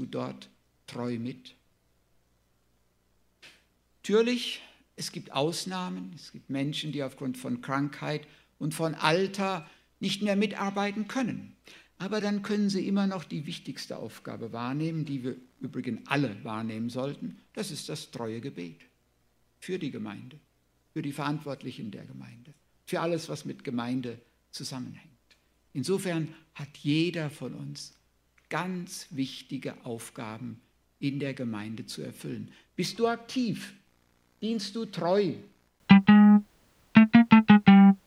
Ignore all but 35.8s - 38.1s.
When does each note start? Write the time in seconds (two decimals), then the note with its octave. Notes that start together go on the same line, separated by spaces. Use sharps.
35.91 G3
36.08 G#3
36.97 A3
37.15 A#3
37.32 A3
37.50 G#3
37.68 G3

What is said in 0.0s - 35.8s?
du dort treu mit? Natürlich, es gibt Ausnahmen, es gibt Menschen, die aufgrund von Krankheit und von Alter nicht mehr mitarbeiten können. Aber dann können sie immer noch die wichtigste Aufgabe wahrnehmen, die wir übrigens alle wahrnehmen sollten. Das ist das treue Gebet für die Gemeinde, für die Verantwortlichen der Gemeinde, für alles, was mit Gemeinde zusammenhängt. Insofern hat jeder von uns ganz wichtige Aufgaben in der Gemeinde zu erfüllen. Bist du aktiv? Dienst du treu